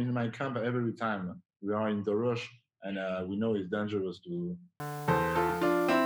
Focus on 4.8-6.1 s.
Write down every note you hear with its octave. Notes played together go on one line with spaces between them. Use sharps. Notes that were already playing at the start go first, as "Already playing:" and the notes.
Already playing: D3
E2 A4 C5
F4 A4
F3
D4 F4
C4 E4